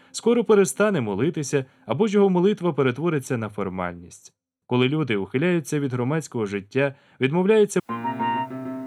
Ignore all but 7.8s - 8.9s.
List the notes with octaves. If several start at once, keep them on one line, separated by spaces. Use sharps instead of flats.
A#2 C6
C3 A#5
A#2 A#5
C3
C3
C3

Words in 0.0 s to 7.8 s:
скоро перестане молитися або ж його молитва перетвориться на формальність. Коли люди ухиляються від громадського життя, відмовляються